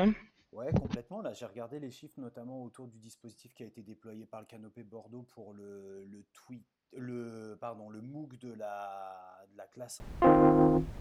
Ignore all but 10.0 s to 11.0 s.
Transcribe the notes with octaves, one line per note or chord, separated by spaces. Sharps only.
D#3 C4 F4